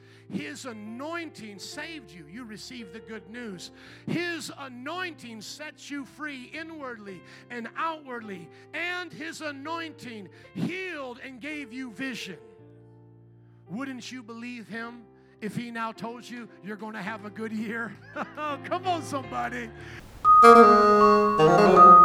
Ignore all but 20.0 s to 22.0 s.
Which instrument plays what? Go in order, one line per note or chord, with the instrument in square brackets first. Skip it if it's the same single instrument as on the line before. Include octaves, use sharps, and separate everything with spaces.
[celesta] D#6
[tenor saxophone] A#3
A#3
G#3
[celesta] C#6
[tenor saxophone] D#3
F3
G#3
F#3
[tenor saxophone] F3 [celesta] D#6